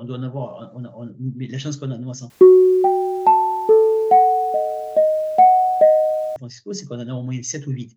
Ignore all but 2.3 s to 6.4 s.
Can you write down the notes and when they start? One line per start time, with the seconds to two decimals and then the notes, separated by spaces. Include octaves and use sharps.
2.41 F#4
2.84 G5
3.27 A5
3.69 A4
4.11 F#5
4.54 D#5
4.96 D#5
5.38 F#5
5.81 D#5